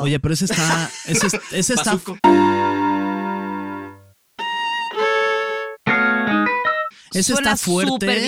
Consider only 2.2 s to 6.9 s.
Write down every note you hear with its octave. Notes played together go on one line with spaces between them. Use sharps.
G2 F4 A#5
A#5
A4 C#5
A3 B3 F#4 C#5 F5
G#3 D#4
B4
D#5 E6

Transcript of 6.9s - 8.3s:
ese Suena está fuerte.